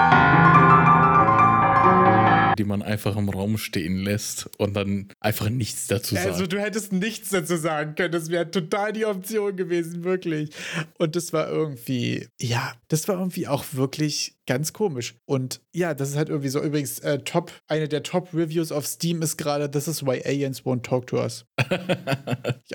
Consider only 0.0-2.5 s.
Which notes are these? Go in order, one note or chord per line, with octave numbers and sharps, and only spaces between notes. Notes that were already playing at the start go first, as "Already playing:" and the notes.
Already playing: E2 G5
F#1
E3
C6
C3 D6
E6
E2
D6
F#1
E6
A2 D6
C6
A1 D6
A1
C6
F#3 D6
A2
A1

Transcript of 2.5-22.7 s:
die man einfach im Raum stehen lässt und dann einfach nichts dazu sagt? Also, du hättest nichts dazu sagen können. Das wäre total die Option gewesen, wirklich. Und das war irgendwie, ja, das war irgendwie auch wirklich ganz komisch. Und ja, das ist halt irgendwie so. Übrigens, äh, top, eine der Top-Reviews auf Steam ist gerade, this is why aliens won't talk to us. ich